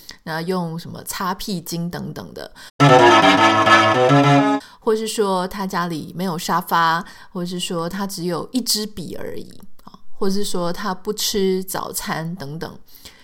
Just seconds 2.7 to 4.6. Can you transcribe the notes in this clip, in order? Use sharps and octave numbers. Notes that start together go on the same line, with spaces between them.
C#3
B2
A#2
G#2
F#2
G#2
G#2
B2
C#3
C#3
G#3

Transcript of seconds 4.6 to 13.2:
或是说他家里没有沙发，或是说他只有一支笔而已啊，或是说他不吃早餐等等。